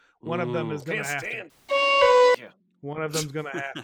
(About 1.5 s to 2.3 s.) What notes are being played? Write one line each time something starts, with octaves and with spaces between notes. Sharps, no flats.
C#5
B4